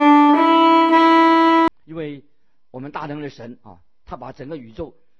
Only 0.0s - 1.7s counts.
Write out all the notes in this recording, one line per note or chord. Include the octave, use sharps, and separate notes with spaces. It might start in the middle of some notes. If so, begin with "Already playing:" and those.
Already playing: D4
E4
E4